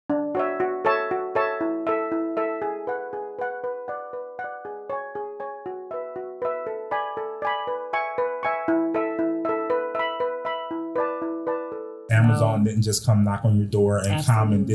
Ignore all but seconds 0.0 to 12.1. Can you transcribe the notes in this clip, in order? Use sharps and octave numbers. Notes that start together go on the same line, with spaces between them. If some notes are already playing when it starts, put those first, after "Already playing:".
D4
F#4 C#5 E5
F#4
A4 C#5 E5 A5
F#4
A4 C#5 E5 A5
E4
A4 E5
E4
A4 E5
G#4
B4 F#5
G#4
B4 F#5
B4
D5 F#5
B4
F#5
D5
G#4
C#5 G#5
G#4
C#5 G#5
F#4
B4 E5
F#4
B4 E5
A4
D5 G#5 B5
A4
D5 G#5 B5
B4
E5 G#5 C#6
B4
E5 G#5 C#6
E4
A4 E5
E4
A4 E5
B4
E5 B5
B4
E5 B5
E4
B4 D5 A5
E4
B4 D5 A5
A4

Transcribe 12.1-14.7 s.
Amazon No. didn't just come knock on your door, and Common Absolutely.